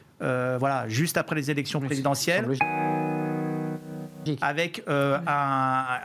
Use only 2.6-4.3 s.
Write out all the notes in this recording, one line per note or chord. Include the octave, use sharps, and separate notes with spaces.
D#3 F#3 B3 G#5